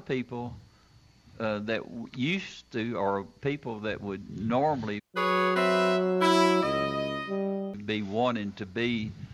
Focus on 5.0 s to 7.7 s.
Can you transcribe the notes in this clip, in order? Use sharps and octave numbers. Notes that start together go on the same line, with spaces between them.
F#3 G#4 B4 C#5
C4 B4 E5
E4
C#2 D#5
G3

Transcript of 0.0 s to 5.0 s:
people uh, that used to, or people that would normally